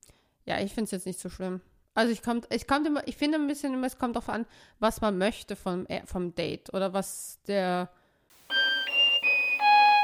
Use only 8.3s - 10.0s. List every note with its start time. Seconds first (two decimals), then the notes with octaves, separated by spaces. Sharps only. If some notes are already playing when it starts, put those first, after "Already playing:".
8.52 G6
8.89 F7
9.24 D#7
9.61 G#5